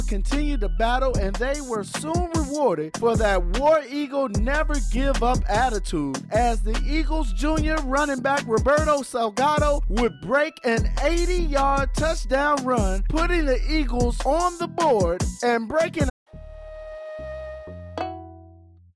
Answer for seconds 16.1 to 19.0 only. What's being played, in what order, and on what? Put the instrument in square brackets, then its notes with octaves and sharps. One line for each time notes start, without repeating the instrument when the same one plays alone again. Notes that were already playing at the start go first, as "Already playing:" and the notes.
[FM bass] D1 [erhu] D#5
[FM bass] C2
F2
[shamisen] E4 F#4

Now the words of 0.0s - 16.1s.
continued to battle and they were soon rewarded for that War Eagle never give up attitude as the Eagles junior running back Roberto Salgado would break an 80 yard touchdown run, putting the Eagles on the board and breaking